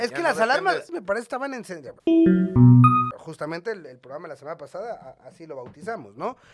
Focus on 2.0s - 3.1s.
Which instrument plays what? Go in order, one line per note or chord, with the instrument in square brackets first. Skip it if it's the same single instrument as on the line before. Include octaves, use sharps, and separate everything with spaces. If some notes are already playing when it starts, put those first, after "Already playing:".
[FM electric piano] E4
F#3
B2
D#6